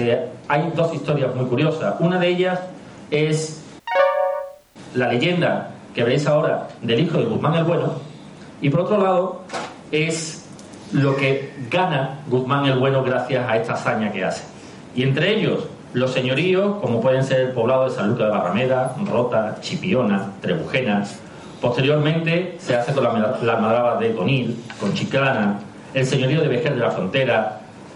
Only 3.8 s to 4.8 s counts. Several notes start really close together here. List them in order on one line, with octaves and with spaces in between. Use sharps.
A#5 F#5 C#5 D5